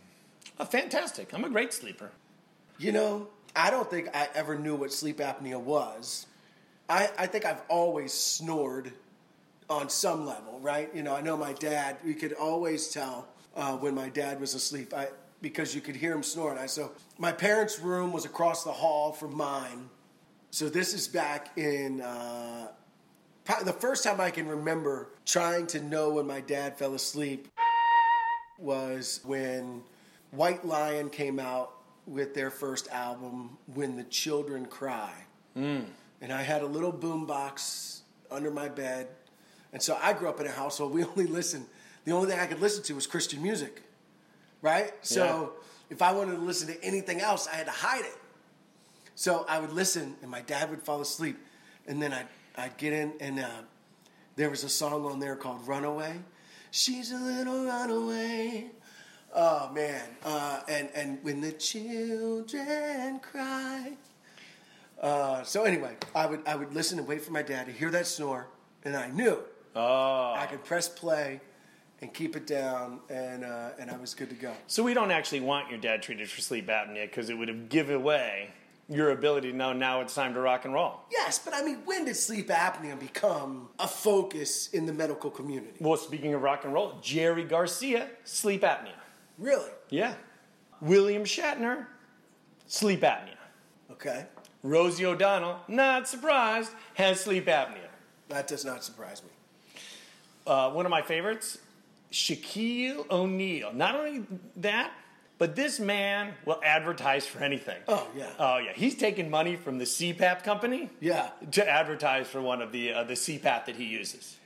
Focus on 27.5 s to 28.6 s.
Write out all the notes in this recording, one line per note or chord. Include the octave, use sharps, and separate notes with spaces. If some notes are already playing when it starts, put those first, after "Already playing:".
A#5